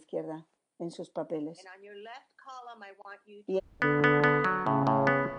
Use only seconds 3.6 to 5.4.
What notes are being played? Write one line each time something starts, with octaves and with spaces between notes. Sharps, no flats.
D3 B3
B3
B3
F#3
A2 C#3
A2
B3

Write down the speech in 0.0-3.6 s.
izquierda en sus papeles. Y